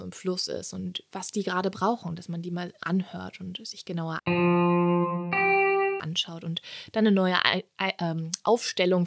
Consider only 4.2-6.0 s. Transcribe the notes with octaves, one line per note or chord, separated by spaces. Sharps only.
F3
G4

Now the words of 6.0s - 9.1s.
anschaut und dann eine neue ähm, Aufstellung